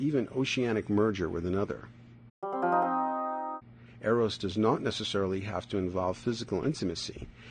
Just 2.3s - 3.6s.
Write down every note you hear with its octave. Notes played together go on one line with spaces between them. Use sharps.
G3
C4
F3
D#4
C4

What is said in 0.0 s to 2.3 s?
even oceanic merger with another.